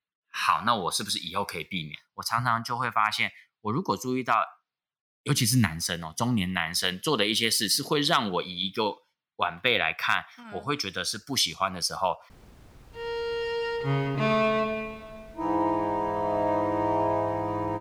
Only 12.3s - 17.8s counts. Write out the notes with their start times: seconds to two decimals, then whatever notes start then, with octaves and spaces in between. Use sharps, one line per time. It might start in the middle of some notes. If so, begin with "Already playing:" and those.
12.96 A#4
13.84 C#3
14.17 A3
15.37 G#2 E3 D#4 E4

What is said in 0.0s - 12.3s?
好，那我是不是以后可以避免？我常常就会发现，我如果注意到，尤其是男生哦，中年男生做的一些事，是会让我以一个晚辈来看，我会觉得是不喜欢的时候，